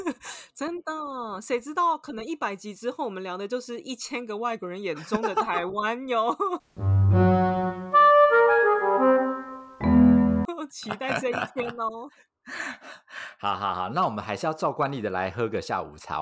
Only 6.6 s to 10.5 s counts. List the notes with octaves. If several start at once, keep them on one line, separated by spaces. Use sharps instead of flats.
G2
F#3
D5
A#4
G#5
G#4
G3
C4
E2 G#3 B3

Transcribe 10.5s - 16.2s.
期待这一天哦。好好好，那我们还是要照惯例的来喝个下午茶。